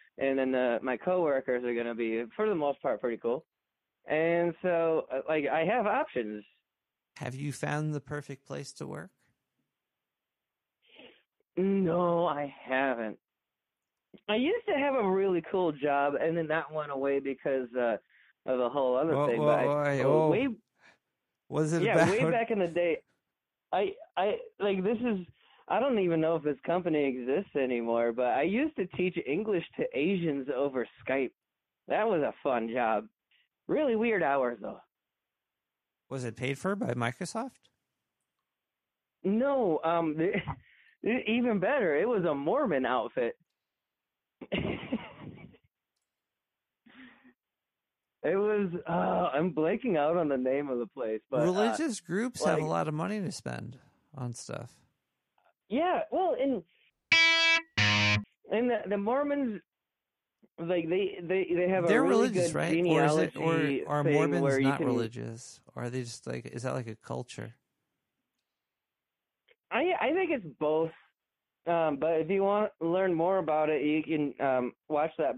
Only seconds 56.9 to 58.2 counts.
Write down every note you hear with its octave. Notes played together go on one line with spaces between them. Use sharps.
E4
G#2